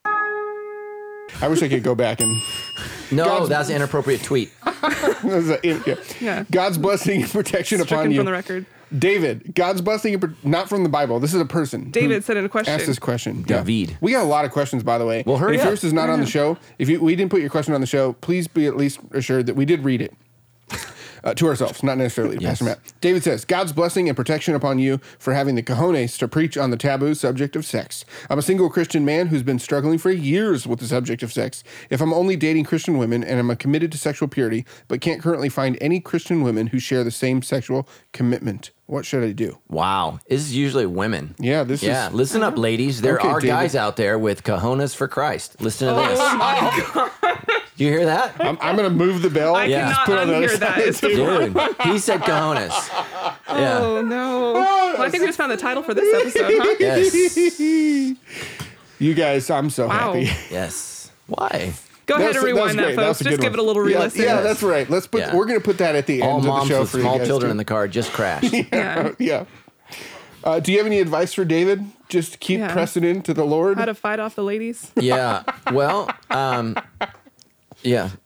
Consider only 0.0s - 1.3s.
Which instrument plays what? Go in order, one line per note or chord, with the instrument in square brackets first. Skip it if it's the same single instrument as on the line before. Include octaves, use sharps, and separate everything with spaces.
[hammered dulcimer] G#4